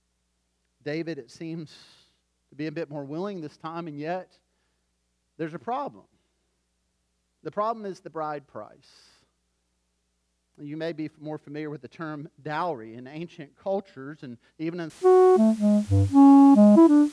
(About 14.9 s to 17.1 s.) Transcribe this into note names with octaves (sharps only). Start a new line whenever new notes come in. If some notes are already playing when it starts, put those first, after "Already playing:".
F#4
A3
G#3
G2
C#4
G#3
E4
D4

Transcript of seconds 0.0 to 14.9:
David, it seems to be a bit more willing this time, and yet there's a problem. The problem is the bride price. You may be more familiar with the term dowry in ancient cultures and even in